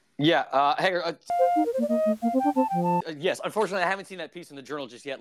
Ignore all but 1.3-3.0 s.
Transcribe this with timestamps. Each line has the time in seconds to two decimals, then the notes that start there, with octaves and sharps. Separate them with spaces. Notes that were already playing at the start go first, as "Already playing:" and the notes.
Already playing: F5
1.39 C5
1.56 D#4
1.66 A#4
1.73 C5
1.78 A#3
1.82 D5
1.89 A#3 D#5
2.06 A3
2.22 A#3 F5
2.33 C4
2.39 G5
2.44 D4
2.56 C4 A5
2.70 F3 G5
2.83 A5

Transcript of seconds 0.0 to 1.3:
Yeah, uh, hey, uh,